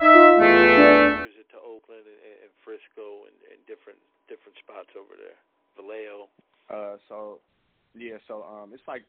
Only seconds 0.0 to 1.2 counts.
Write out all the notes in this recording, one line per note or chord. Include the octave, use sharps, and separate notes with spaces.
D#4 E5
F4
E2 A3
D4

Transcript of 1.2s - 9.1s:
is it to Oakland and, and Frisco and, and different different spots over there? Vallejo. Uh, so yeah, so um, it's like